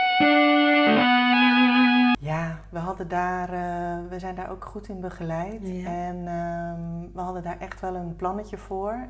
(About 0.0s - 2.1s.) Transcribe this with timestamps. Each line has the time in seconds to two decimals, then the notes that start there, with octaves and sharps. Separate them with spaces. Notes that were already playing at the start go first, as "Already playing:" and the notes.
Already playing: F#5
0.21 D4
0.87 A3
0.96 B3 F#5
1.33 G#5
1.71 G#5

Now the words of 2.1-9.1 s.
Ja, we, hadden daar, we zijn daar ook goed in begeleid. Ja. En ehm, we hadden daar echt wel een plannetje voor.